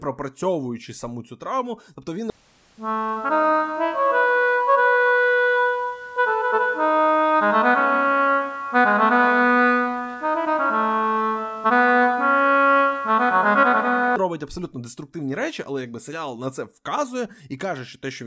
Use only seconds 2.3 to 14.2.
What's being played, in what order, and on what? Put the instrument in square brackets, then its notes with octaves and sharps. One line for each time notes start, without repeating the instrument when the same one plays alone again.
[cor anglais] A3
C#4
D#4
E4
C#5
B4
C#5
B4
B4
A4
B4
A4
B4
D#4
G#3
A3
B3
C#4
B3
G#3
A3
B3
D#4
E4
D#4
C#4
A3
A3
B3
C#4
A3
B3
F#3
G#3
C#4
B3
A3
B3